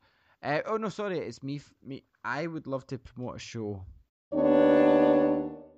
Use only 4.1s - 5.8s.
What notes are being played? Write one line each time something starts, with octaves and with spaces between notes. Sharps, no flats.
D#2 B3 D4 C#5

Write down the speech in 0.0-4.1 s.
Uh, oh no, sorry, it's me. Me, I would love to promote a show,